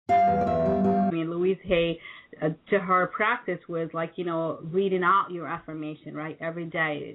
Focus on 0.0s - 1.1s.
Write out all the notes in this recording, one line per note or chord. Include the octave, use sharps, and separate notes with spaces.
G3 F5
E2
D5
E2 E5
G3
G3 F5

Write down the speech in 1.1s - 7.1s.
mean, Louise Hay, uh, to her practice was like, you know, reading out your affirmation, right, every day.